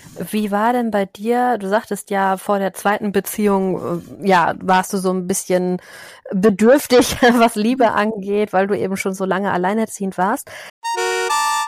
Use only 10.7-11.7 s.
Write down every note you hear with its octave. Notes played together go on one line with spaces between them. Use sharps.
A#5
F#4 A#4
A5 A#5 D6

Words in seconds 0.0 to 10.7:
Wie war denn bei dir? Du sagtest ja vor der zweiten Beziehung, äh, ja, warst du so ein bisschen bedürftig, was Liebe angeht, weil du eben schon so lange alleinerziehend warst.